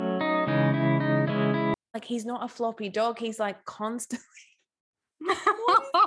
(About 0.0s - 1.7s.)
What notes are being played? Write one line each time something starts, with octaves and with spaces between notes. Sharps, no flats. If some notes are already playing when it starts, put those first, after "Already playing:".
Already playing: F#3 A3 C#4
D#4
C#3 E3 G#3 C#4 D#4
E4
D#4
C#3 E3 G#3 C#4 E4
E4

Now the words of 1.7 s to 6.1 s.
Like he's not a floppy dog. He's like constantly. What is